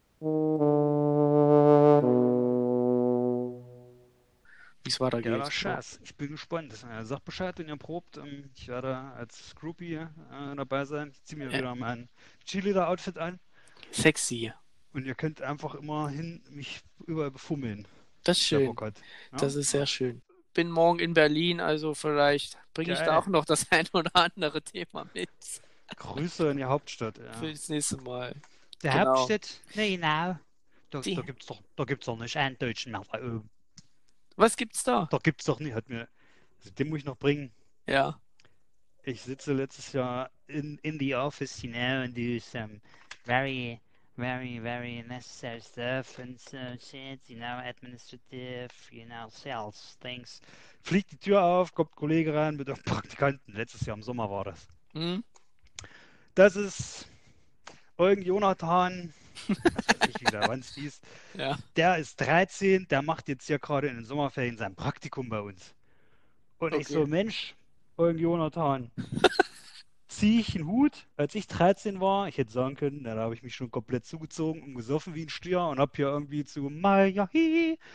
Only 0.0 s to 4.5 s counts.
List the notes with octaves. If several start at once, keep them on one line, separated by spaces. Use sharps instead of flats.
D#3
D3
B2